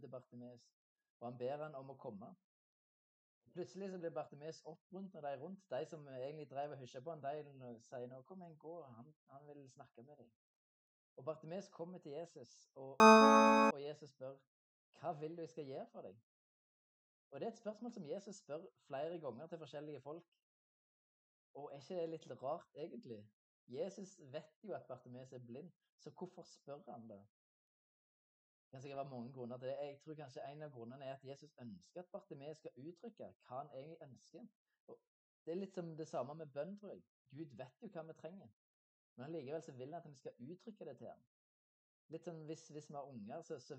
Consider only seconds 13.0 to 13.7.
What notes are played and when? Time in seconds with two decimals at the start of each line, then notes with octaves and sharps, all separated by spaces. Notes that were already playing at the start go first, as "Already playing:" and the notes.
Already playing: A3 D#6
13.21 C#4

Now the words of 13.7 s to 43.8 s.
og Jesus spør hva vil du jeg skal gjøre for deg? Og Det er et spørsmål som Jesus spør flere ganger til forskjellige folk. Og er ikke det litt rart, egentlig? Jesus vet jo at Bartimeus er blind, så hvorfor spør han det? Kan sikkert være mange grunner til det. Jeg tror kanskje en av grunnene er at Jesus ønsker at Bartimeus skal uttrykke hva han egentlig ønsker. Og det er litt som det samme med bønn, tror jeg. Gud vet jo hva vi trenger. Men allikevel så vil han at vi skal uttrykke det til ham. Litt sånn hvis, hvis vi har unger, så, så,